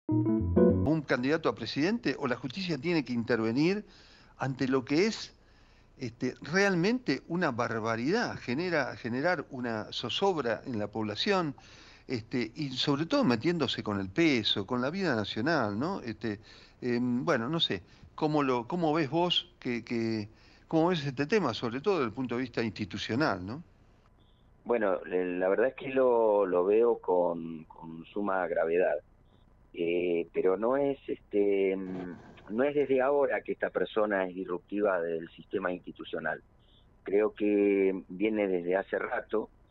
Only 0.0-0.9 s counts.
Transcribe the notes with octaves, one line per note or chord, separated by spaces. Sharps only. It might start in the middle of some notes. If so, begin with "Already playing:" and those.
A#2 D#4
A3 E4
F2
F#3 A3 A#3 F4 F#4 B4
F#2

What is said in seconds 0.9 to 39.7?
un candidato a presidente o la justicia tiene que intervenir ante lo que es este, realmente una barbaridad, genera, generar una zozobra en la población, este, y sobre todo metiéndose con el peso, con la vida nacional, ¿no? Este, em, bueno, no sé, ¿cómo, lo, cómo ves vos que, cómo ves este tema, sobre todo desde el punto de vista institucional, ¿no? Bueno, la verdad es que lo, lo veo con, suma gravedad, eh, pero no es este no es desde ahora que esta persona es disruptiva del sistema institucional. Creo que viene desde hace rato.